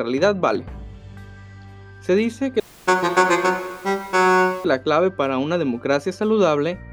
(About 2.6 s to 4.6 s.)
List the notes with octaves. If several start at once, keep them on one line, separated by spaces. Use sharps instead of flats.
F#3
F3
F#3
F3
F#3
G3
F#3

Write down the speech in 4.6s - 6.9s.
la clave para una democracia saludable